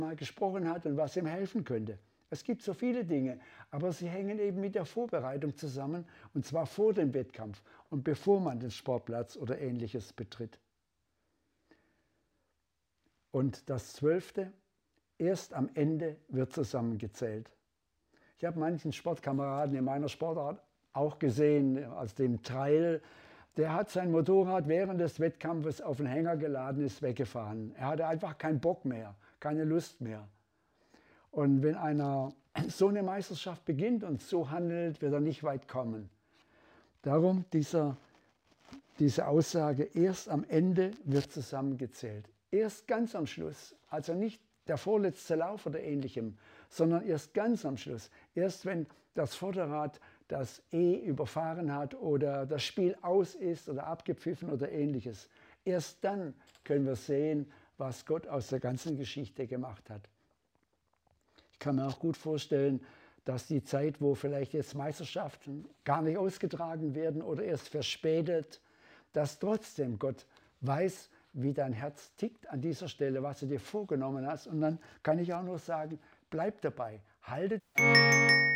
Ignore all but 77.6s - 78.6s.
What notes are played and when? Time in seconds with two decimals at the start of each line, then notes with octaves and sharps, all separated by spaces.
77.78 C#3 A#3 C#4 C#7
77.95 A#6
78.12 C#7
78.29 A#6